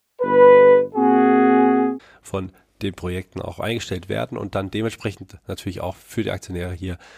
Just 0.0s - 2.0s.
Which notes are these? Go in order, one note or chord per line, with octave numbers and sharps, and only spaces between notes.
G1 B4
A#2 C4 F#4 G#4